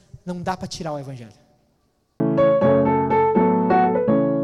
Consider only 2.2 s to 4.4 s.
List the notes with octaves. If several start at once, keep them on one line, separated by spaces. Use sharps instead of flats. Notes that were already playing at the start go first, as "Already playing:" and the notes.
Already playing: C#3 E3 A3 C#4
C#5
F#2 C#3 A3 C#5
A4
A4
A2 F#3 B3 A4
F#4
A4
B4
C#3 E3 A3 C#4 C#5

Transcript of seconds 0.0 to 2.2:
não dá para tirar o Evangelho.